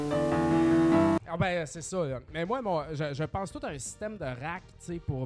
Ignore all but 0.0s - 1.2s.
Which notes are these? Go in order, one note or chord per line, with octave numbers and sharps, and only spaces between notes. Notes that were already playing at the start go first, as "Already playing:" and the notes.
Already playing: D3
E2 D5
E2
E3
E3
G2 E5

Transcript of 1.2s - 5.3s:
Ah ben c'est ça. là. Mais moi, mon, je, je pense tout à un système de rack tu sais, pour